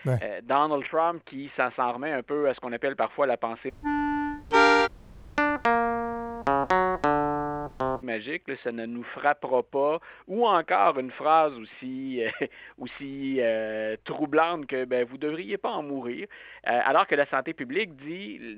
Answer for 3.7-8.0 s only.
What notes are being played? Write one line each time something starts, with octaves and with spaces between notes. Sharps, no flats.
D4
D4 G4 A#4 F5
D4
A#3
C#3
F#3
D3
C3